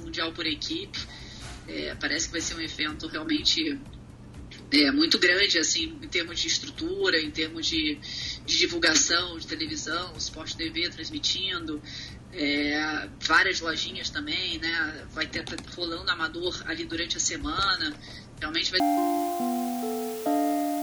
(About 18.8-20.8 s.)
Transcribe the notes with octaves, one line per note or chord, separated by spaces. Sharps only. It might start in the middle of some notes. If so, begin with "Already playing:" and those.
Already playing: D4 F5 G5
F4
B3
A4
D4 D#5 F5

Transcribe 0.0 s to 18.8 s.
mundial por equipe. É, parece que vai ser um evento realmente é, muito grande, assim, em termos de estrutura, em termos de, de divulgação, de televisão, Sport TV transmitindo, é, várias lojinhas também, né? Vai ter rolando amador ali durante a semana. Realmente vai